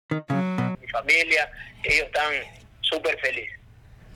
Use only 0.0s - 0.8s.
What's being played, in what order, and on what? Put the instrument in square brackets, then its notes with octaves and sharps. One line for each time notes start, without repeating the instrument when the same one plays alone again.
[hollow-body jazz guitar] D#3
[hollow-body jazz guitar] C#3 [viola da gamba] F#3
[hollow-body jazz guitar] B2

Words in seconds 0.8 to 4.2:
mi familia, ellos están súper felices.